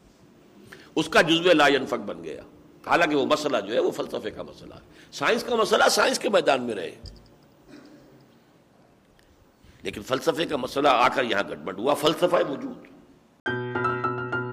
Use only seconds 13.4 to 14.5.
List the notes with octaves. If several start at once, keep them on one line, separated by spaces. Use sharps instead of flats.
B2 G6
B2 F6
E6
F6
B2 E6
F6
B2 F6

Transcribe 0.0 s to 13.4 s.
اس کا جزو لا ينفق بن گیا۔ حالانکہ وہ مسئلہ جو ہے وہ فلسفے کا مسئلہ ہے۔ سائنس کا مسئلہ سائنس کے میدان میں رہے۔ لیکن فلسفے کا مسئلہ آ کر یہاں گڑبڑ ہوا، فلسفہ وجود